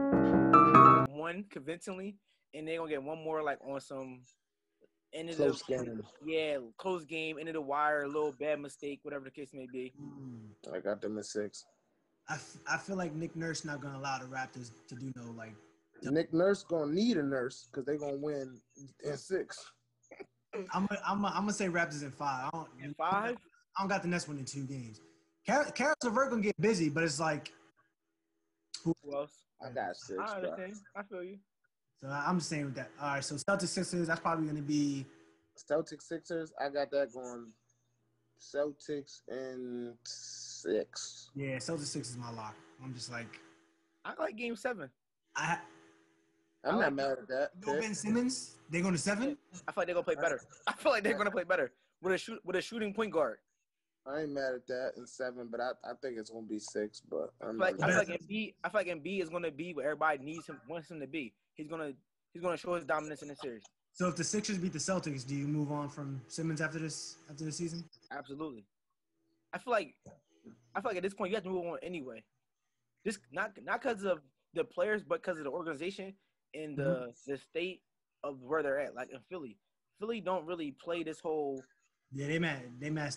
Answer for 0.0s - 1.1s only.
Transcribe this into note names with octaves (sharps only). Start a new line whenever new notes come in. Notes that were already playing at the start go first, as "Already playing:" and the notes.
Already playing: C#4
C2
C2
D#3 D6 E6
C3 C#6 D#6
E6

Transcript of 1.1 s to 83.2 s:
one convincingly, and they gonna get one more like on some end of Close the game. yeah close game, end of the wire, a little bad mistake, whatever the case may be. Hmm. I got them at six. I, f- I feel like Nick Nurse not gonna allow the Raptors to do no like. Nick Nurse gonna need a nurse because they gonna win in six. I'm gonna, I'm gonna, I'm gonna say Raptors in five. I don't, And five, I don't got the next one in two games. Car- Caris LeVert gonna get busy, but it's like who else? I got six. I bro. I feel you. so. I'm just saying with that. All right, so Celtics Sixers. That's probably gonna be Celtics Sixers. I got that going. Celtics and six. yeah. Celtics Six is my lock. I'm just like I like Game Seven. I I'm I like not mad at that. go pick. Ben Simmons. They going to seven. I feel like they're gonna play better. I feel like they're gonna play better with a shoot with a shooting point guard. I ain't mad at that in seven, but I, I think it's gonna be six. But I I'm feel like I mad. feel like Embiid, I feel like Embiid is gonna be what everybody needs him wants him to be. He's gonna he's gonna show his dominance in the series. So if the Sixers beat the Celtics, do you move on from Simmons after this after the season? Absolutely. I feel like I feel like at this point you have to move on anyway. Just not not because of the players, but because of the organization and the mm-hmm. the state of where they're at. Like in Philly, Philly don't really play this whole. Yeah, they mad. They mad.